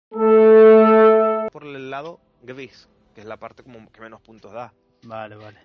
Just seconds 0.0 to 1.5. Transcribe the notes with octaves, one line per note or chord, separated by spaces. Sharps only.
A3 A4